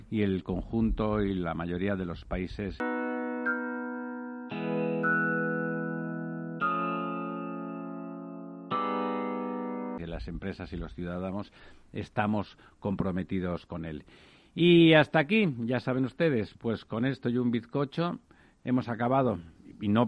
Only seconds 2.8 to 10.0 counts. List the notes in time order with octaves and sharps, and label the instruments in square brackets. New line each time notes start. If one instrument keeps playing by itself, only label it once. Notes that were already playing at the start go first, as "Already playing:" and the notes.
Already playing: [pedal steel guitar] B3 D#4 F#4 [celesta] E6 F#6
[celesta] F6 G6
[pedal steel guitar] E3 G#3 B3
[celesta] E6 F#6
[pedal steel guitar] F3 A3 C#4 [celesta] D#6 F6
[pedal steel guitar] G3 B3 D#4 G#4 [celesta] D6 E6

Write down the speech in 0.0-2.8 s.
y el conjunto y la mayoría de los países